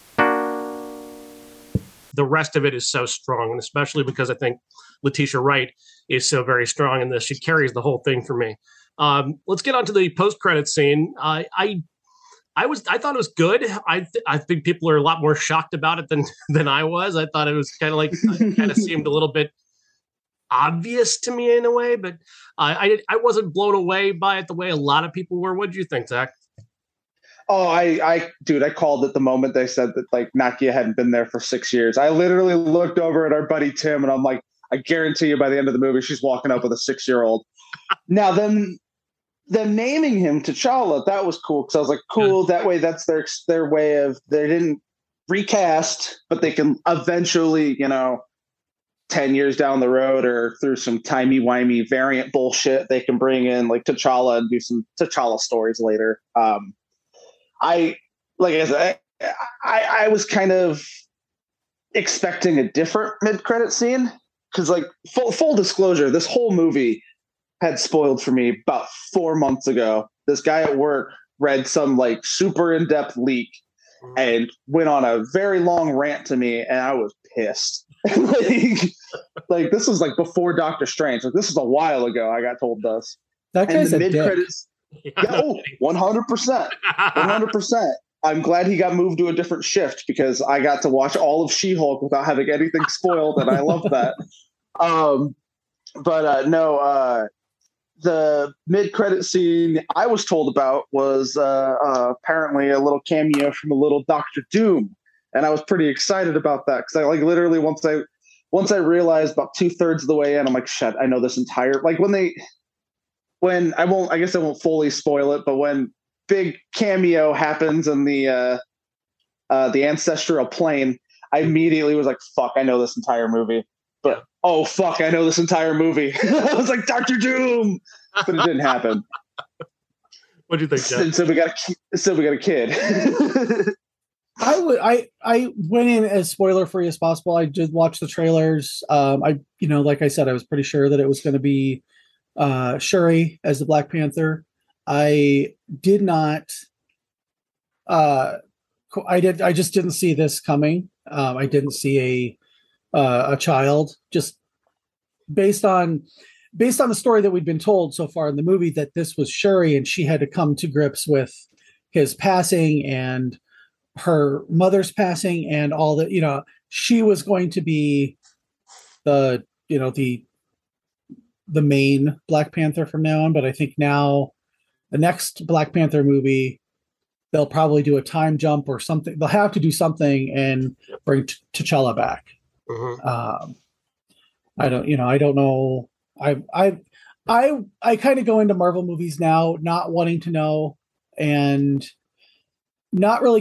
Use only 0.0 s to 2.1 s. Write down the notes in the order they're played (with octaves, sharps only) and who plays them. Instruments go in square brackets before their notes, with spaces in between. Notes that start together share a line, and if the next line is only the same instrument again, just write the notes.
[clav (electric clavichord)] A#3 D4 F#4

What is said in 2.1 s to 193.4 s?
the rest of it is so strong, and especially because I think Letitia Wright is so very strong in this. She carries the whole thing for me. Um, let's get on to the post credit scene. Uh, I I was I thought it was good. I th- I think people are a lot more shocked about it than than I was. I thought it was kind of like kind of seemed a little bit obvious to me in a way, but uh, I I wasn't blown away by it the way a lot of people were. What do you think, Zach? Oh, I, I, dude, I called it the moment they said that like Nakia hadn't been there for six years. I literally looked over at our buddy Tim, and I'm like, I guarantee you, by the end of the movie, she's walking up with a six year old. Now, then them naming him T'Challa, that was cool because I was like, cool. Yeah. That way, that's their their way of they didn't recast, but they can eventually, you know, ten years down the road or through some timey wimey variant bullshit, they can bring in like T'Challa and do some T'Challa stories later. Um, I like I said, I, I was kind of expecting a different mid credit scene because, like, full full disclosure, this whole movie had spoiled for me about four months ago. This guy at work read some like super in depth leak mm-hmm. and went on a very long rant to me, and I was pissed. like, like, this was like before Doctor Strange. Like this is a while ago. I got told this. That guy's and the mid credits. Yeah, oh, 100 percent, one hundred percent. I'm glad he got moved to a different shift because I got to watch all of She-Hulk without having anything spoiled, and I love that. Um, but uh, no, uh, the mid-credit scene I was told about was uh, uh, apparently a little cameo from a little Doctor Doom, and I was pretty excited about that because I like literally once I once I realized about two thirds of the way in, I'm like, shit, I know this entire like when they when I won't I guess I won't fully spoil it, but when big cameo happens in the uh, uh, the ancestral plane, I immediately was like, fuck, I know this entire movie. But oh fuck, I know this entire movie. I was like Doctor Doom, but it didn't happen. What do you think? Jeff? So we got a so we got a kid. I would I I went in as spoiler free as possible. I did watch the trailers. Um, I you know like I said, I was pretty sure that it was going to be uh, Shuri as the Black Panther. I did not. Uh, I did. I just didn't see this coming. Um, I didn't see a uh, a child just based on based on the story that we'd been told so far in the movie that this was Shuri and she had to come to grips with his passing and her mother's passing and all that you know she was going to be the you know the the main black panther from now on. But i think now the next black panther movie they'll probably do a time jump or something. They'll have to do something and bring T- t'challa back Mm-hmm. Um, I don't, you know, I don't know. I, I, I, I kind of go into Marvel movies now, not wanting to know and not really